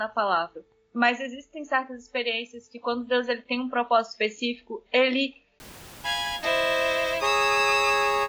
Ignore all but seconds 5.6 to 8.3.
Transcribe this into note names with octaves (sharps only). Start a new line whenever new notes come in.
F5 G#5 B5 G#6
E4 C5 D#5
G#4 C#5 A#5 D#6 E6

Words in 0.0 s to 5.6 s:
na palavra. Mas existem certas experiências que quando Deus ele tem um propósito específico, ele